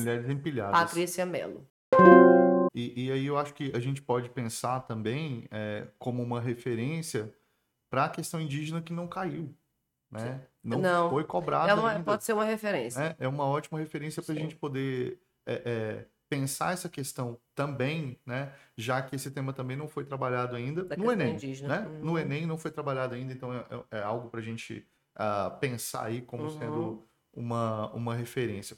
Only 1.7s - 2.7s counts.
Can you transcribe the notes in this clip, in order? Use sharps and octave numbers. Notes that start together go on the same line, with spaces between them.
C5
F#3
F4
C4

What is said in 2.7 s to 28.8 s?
E, e aí eu acho que a gente pode pensar também é, como uma referência para a questão indígena que não caiu. Né? Não, não, foi cobrada. É uma, pode ser uma referência. É, é uma ótima referência para a gente poder é, é, pensar essa questão também, né? já que esse tema também não foi trabalhado ainda da no Enem. Indígena. Né? Uhum. No Enem não foi trabalhado ainda, então é, é, é algo para a gente uh, pensar aí como uhum. sendo uma, uma referência.